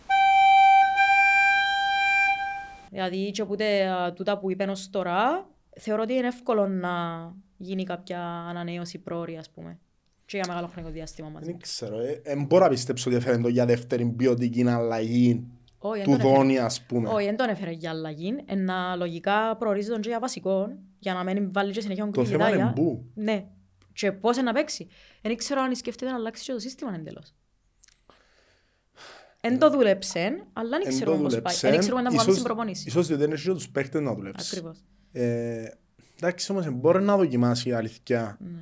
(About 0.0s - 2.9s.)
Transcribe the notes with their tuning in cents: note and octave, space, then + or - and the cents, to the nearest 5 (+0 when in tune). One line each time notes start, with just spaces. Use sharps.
G5 -10
G5 +15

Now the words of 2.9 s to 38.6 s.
Δηλαδή, και οπότε α, τούτα που είπε ως τώρα, θεωρώ ότι είναι εύκολο να γίνει κάποια ανανέωση πρόορη, ας πούμε. Και για μεγάλο χρονικό διάστημα μαζί. Δεν ξέρω, ε, ε, μπορώ να πιστέψω ότι έφερε το για δεύτερη ποιοτική αλλαγή Όχι, του δεν τον έφερε. Δόνη, ας πούμε. Όχι, δεν τον έφερε για αλλαγή. Ένα λογικά προορίζει τον και για βασικό, για να μην βάλει και συνέχεια Το θέμα είναι πού. Ναι. Και πώς να παίξει. Δεν ξέρω αν σκέφτεται να αλλάξει και το σύστημα εντελώς. Εν το δούλεψε, αλλά δεν Εν ξέρω το πώς πάει. δούλεψε. Δεν ξέρω αν θα μου κάνει Ίσως- στην προπονήση. Ίσως διότι δεν έχει και τους παίκτες να δουλέψει. Ακριβώς. Ε, εντάξει όμως μπορεί να δοκιμάσει η αλήθεια